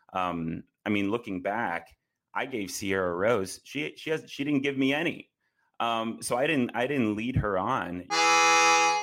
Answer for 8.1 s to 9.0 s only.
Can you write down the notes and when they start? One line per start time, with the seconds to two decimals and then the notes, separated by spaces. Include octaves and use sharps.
8.11 E3 G#4